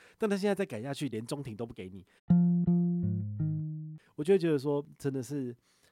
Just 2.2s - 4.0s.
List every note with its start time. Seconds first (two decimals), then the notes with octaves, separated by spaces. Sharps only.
2.30 F3
2.67 F3
3.03 G#2
3.40 D#3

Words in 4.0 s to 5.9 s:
我就会觉得说，真的是